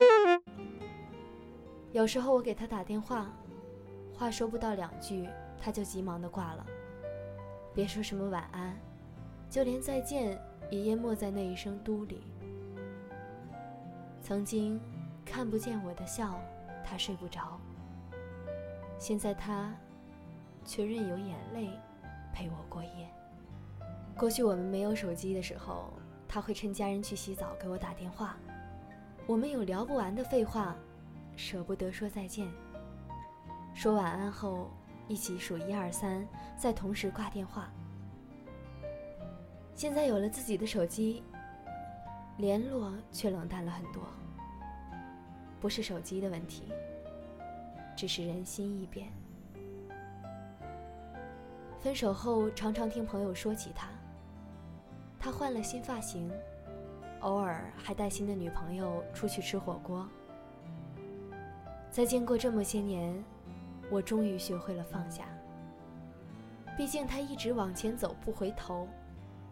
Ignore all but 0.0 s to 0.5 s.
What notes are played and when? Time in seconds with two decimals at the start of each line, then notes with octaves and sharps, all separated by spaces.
0.01 B4
0.10 A4
0.18 G#4
0.25 F4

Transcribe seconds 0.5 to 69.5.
有时候我给他打电话，话说不到两句，他就急忙的挂了。别说什么晚安，就连再见也淹没在那一声“嘟”里。曾经。看不见我的笑，他睡不着。现在他，却任由眼泪陪我过夜。过去我们没有手机的时候，他会趁家人去洗澡给我打电话。我们有聊不完的废话，舍不得说再见。说晚安后，一起数一二三，再同时挂电话。现在有了自己的手机，联络却冷淡了很多。不是手机的问题，只是人心易变。分手后，常常听朋友说起他，他换了新发型，偶尔还带新的女朋友出去吃火锅。在经过这么些年，我终于学会了放下。毕竟他一直往前走，不回头。